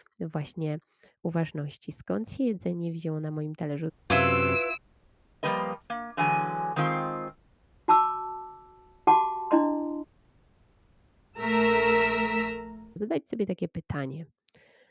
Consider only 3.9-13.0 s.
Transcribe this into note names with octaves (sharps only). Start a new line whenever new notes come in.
F#2 C3 E4 F4 B4 E6 D7
F3 G3 A#3 B4 D#5
A#3
D3 E3 F#3 G#3 G#5
D#3 G#3 C4 F4
F#4 A5 B5 D6 E6
F#4 G4 F#5 A5 C6 D6
D4 E4 D#5 C6
A#1 A3 A#4 A#5 E6 B6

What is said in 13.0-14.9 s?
Zadać sobie takie pytanie